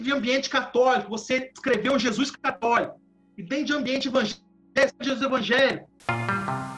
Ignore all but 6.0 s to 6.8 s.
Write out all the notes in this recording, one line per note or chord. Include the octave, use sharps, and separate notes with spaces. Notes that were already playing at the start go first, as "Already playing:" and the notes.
A#2 F4
G3
C3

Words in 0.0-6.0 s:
de ambiente católico, você escrever um Jesus católico, e dentro de ambiente evangélico, Jesus evangélico,